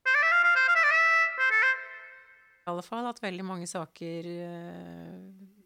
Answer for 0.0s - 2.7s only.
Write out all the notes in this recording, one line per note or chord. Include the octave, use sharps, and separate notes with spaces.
C5
D5
E5
F5
F5
C5
F5
E5
D5
E5
C5
A4
C5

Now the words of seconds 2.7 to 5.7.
alle fall at veldig mange saker uh,